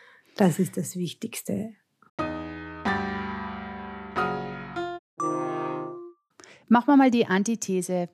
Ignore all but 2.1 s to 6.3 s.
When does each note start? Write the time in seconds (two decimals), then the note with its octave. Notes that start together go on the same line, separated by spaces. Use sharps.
2.19 E2 D#4 D#6
2.85 D2 G2 G4 B5 D6 A6
4.16 A#1 C#3 F#3 F#4 D#6 F6
4.76 F4
5.20 C3 D#3 F4 D6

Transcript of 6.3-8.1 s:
Machen wir mal die Antithese.